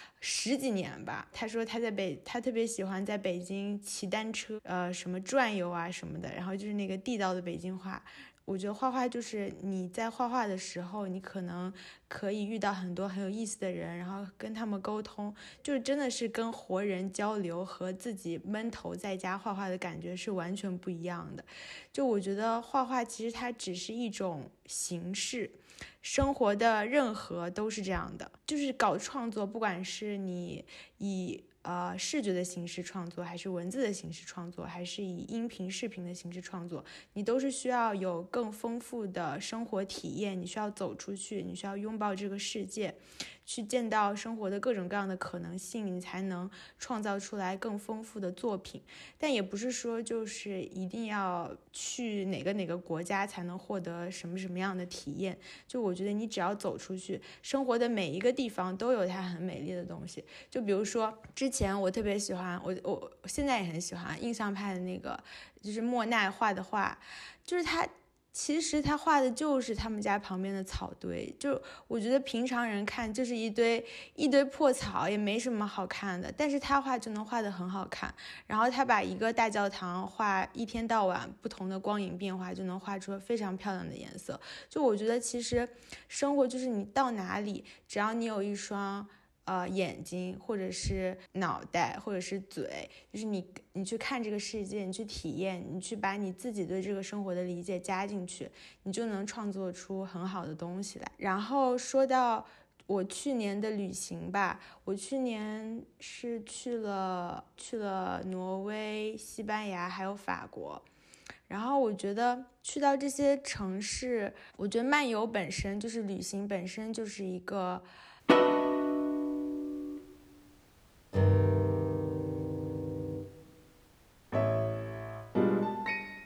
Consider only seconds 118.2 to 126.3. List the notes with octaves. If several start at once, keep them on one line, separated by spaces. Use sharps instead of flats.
D4 F#4 B4 D#5 E5
D2 G2 C3 D#3
A1 C#5 E5
B2 G3 G#3 D4 F4
A5
A#6 C#7 D#7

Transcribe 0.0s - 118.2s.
十几年吧。”他说他在北，他特别喜欢在北京骑单车，呃，什么转悠啊什么的。然后就是那个地道的北京话。我觉得画画就是你在画画的时候，你可能可以遇到很多很有意思的人，然后跟他们沟通，就是真的是跟活人交流，和自己闷头在家画画的感觉是完全不一样的。就我觉得画画其实它只是一种形式，生活的任何都是这样的，就是搞创作，不管是你以。呃，视觉的形式创作，还是文字的形式创作，还是以音频、视频的形式创作，你都是需要有更丰富的生活体验。你需要走出去，你需要拥抱这个世界，去见到生活的各种各样的可能性，你才能创造出来更丰富的作品。但也不是说就是一定要去哪个哪个国家才能获得什么什么样的体验。就我觉得，你只要走出去，生活的每一个地方都有它很美丽的东西。就比如说之。前我特别喜欢我我现在也很喜欢印象派的那个，就是莫奈画的画，就是他其实他画的就是他们家旁边的草堆，就我觉得平常人看就是一堆一堆破草，也没什么好看的，但是他画就能画的很好看。然后他把一个大教堂画一天到晚不同的光影变化，就能画出非常漂亮的颜色。就我觉得其实生活就是你到哪里，只要你有一双。呃，眼睛，或者是脑袋，或者是嘴，就是你，你去看这个世界，你去体验，你去把你自己对这个生活的理解加进去，你就能创作出很好的东西来。然后说到我去年的旅行吧，我去年是去了去了挪威、西班牙还有法国，然后我觉得去到这些城市，我觉得漫游本身就是旅行本身就是一个。